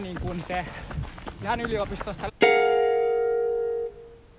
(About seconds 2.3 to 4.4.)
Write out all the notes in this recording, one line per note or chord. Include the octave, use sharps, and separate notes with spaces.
G#4 A#4 F5 F#5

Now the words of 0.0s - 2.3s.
niin kuin se ihan yliopistosta